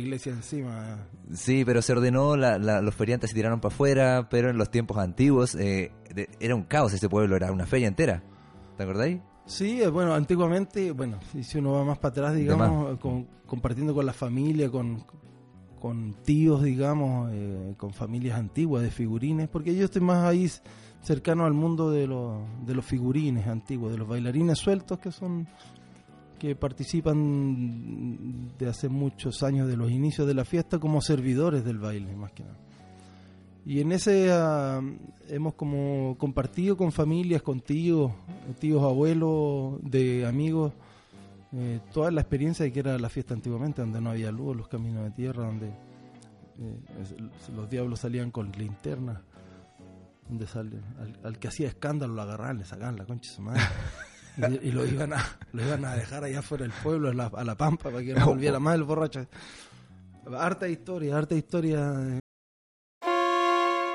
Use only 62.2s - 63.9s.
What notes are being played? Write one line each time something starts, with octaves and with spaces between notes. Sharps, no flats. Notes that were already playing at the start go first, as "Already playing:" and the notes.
F4 C#5